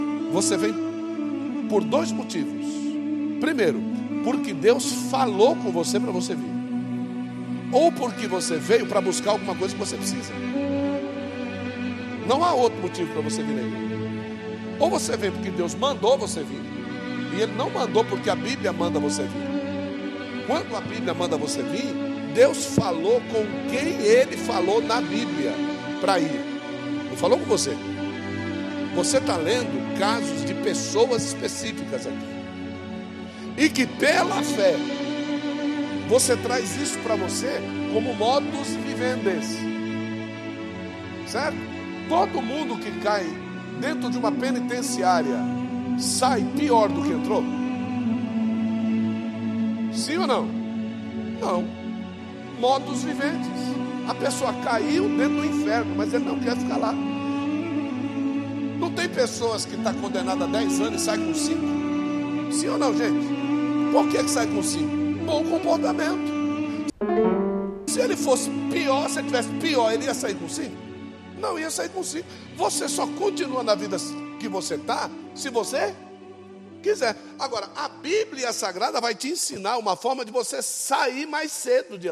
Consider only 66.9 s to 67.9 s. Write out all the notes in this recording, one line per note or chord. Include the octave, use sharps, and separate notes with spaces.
G#3
F4
A3
F#3
G3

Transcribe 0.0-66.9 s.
você vem por dois motivos. Primeiro, porque Deus falou com você para você vir, ou porque você veio para buscar alguma coisa que você precisa. Não há outro motivo para você vir igreja. Ou você vem porque Deus mandou você vir, e Ele não mandou porque a Bíblia manda você vir. Quando a Bíblia manda você vir, Deus falou com quem Ele falou na Bíblia para ir falou com você. Você está lendo casos de pessoas específicas aqui. E que pela fé, você traz isso para você como modus vivendes. Certo? Todo mundo que cai dentro de uma penitenciária sai pior do que entrou? Sim ou não? Não. Modus viventes. A pessoa caiu dentro do inferno, mas ele não quer ficar lá. Não tem pessoas que estão tá condenadas a 10 anos e saem com 5? Sim ou não, gente? Por que, que sai com 5? Bom comportamento.